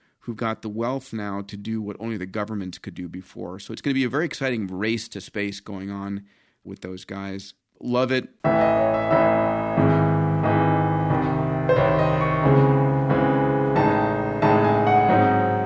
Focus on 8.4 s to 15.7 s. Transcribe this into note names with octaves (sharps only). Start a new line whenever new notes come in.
A1 A2 E3 E5
D#5
C#5
E5
A1 A2 E3 E5
G#1 G#2 E3
G#1 G#2 E3 D#5
C2 C3 D#3
C5
C2 C3 D#3 C#5
D#5
C#6
C#2 C#3 E3 G#3 C4
C#2 C#3 E3 G#3 C4
A1 A2 G#3 D#4 A5
A1 A2 G#3 D#4 A5
G#5
F#5
G#2 F#3 C4 D#4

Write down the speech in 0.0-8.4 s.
who've got the wealth now to do what only the governments could do before. So it's going to be a very exciting race to space going on with those guys. Love it.